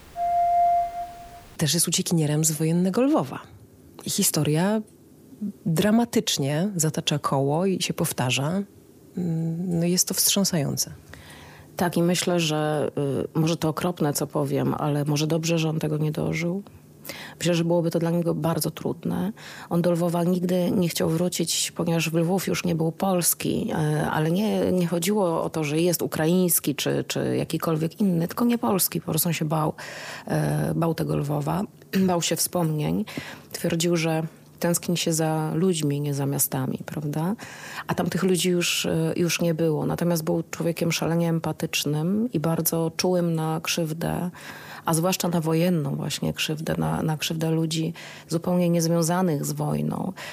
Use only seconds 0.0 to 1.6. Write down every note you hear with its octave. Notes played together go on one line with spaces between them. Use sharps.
F5